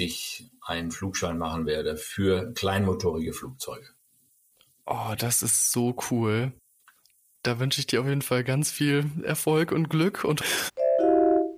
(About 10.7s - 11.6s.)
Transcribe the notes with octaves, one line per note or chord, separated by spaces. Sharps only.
C5 D5 E5
E4 F#4 G4 D#5 F5